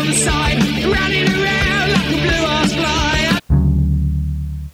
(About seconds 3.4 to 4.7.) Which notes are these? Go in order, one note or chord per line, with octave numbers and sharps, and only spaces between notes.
D2 C#3 F#3